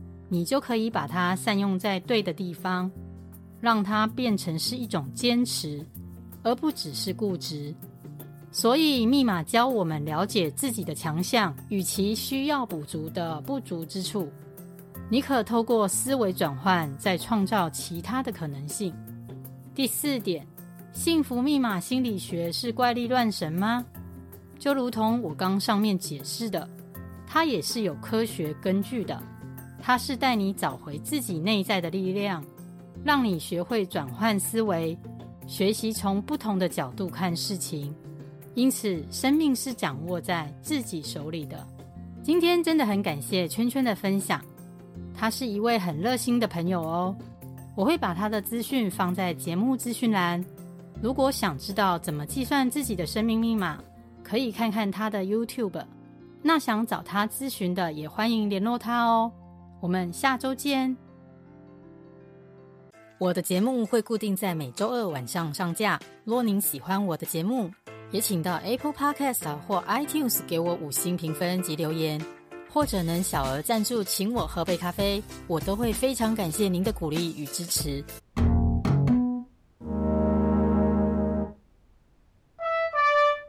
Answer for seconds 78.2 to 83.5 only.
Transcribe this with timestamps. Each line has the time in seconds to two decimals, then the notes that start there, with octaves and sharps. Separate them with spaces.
78.37 D#1 F2
78.85 F#2 C#3
79.07 B3
79.84 D#2 G#3
82.61 E5
82.94 D5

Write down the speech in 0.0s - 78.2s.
你就可以把它善用在对的地方，让它变成是一种坚持，而不只是固执。所以，密码教我们了解自己的强项与其需要补足的不足之处。你可透过思维转换，再创造其他的可能性。第四点。幸福密码心理学是怪力乱神吗？就如同我刚上面解释的，它也是有科学根据的。它是带你找回自己内在的力量，让你学会转换思维，学习从不同的角度看事情。因此，生命是掌握在自己手里的。今天真的很感谢圈圈的分享，他是一位很热心的朋友哦。我会把他的资讯放在节目资讯栏。如果想知道怎么计算自己的生命密码，可以看看他的 YouTube。那想找他咨询的，也欢迎联络他哦。我们下周见。我的节目会固定在每周二晚上上架。若您喜欢我的节目，也请到 Apple Podcast 或 iTunes 给我五星评分及留言，或者能小额赞助请我喝杯咖啡，我都会非常感谢您的鼓励与支持，